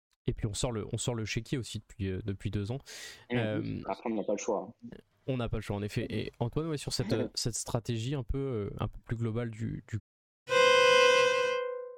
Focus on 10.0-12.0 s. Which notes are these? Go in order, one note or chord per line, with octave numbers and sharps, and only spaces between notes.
B4 C5